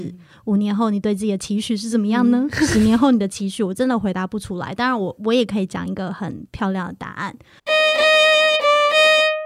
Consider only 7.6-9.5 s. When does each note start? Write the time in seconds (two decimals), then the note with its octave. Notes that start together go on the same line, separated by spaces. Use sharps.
7.68 D#5
7.98 D#5
8.62 D5
8.93 D#5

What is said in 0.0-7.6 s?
嗯、五年后你对自己的期许是怎么样呢？嗯、 十年后你的期许，我真的回答不出来。当然我，我我也可以讲一个很漂亮的答案。